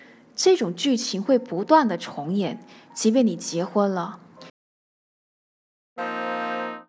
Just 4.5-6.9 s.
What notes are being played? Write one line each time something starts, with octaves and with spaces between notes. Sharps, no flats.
F3 A#3 C4 D#4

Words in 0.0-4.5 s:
这种剧情会不断的重演。即便你结婚了，